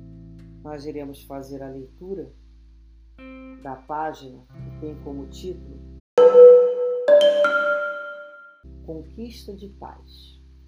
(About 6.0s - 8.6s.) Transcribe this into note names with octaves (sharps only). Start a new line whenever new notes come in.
B4
D5
G7
F6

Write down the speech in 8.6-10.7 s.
Conquista de Paz.